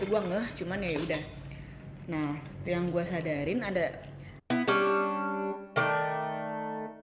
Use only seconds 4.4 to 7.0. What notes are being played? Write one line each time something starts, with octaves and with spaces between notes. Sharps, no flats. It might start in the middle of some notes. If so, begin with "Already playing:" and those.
B3 E4
G3 C#4 D4 D5
D#3 A3 D5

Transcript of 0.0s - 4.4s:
Itu gue ngeh cuman ya udah. Nah yang gue sadarin ada